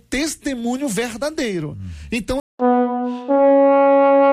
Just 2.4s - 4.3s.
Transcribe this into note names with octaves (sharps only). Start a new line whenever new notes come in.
B3
C#4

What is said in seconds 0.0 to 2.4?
testemunho verdadeiro. Então